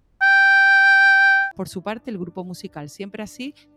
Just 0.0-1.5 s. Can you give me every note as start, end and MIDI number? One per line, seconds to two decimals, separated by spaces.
0.22 1.46 79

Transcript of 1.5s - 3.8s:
Por su parte, el grupo musical Siempre Así